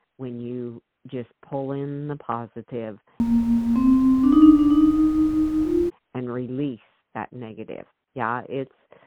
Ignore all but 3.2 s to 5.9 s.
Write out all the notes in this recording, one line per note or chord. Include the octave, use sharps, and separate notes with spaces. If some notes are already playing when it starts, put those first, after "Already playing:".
Already playing: A#3
C4
D4
D#4
D4
D4
D#4
F4